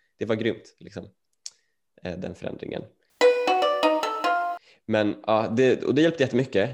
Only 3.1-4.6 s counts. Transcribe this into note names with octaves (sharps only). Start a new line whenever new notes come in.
B4
F#4
D5
D#4
A4
F4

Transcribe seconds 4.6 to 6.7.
Men ja, det, och det hjälpte jättemycket.